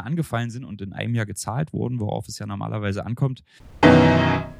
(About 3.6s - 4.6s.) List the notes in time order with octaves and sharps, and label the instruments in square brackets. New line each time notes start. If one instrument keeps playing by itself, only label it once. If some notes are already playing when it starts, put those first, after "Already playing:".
[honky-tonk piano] F#2 B2 D#3 E3 F#3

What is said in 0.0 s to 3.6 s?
angefallen sind und in einem Jahr gezahlt wurden, worauf es ja normalerweise ankommt,